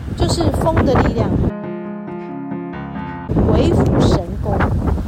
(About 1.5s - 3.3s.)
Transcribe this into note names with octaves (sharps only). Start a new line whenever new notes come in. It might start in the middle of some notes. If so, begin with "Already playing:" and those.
Already playing: F3 G#3
F3
G#3
F3
C#3
F3
C#2
F2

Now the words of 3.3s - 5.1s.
鬼斧神工，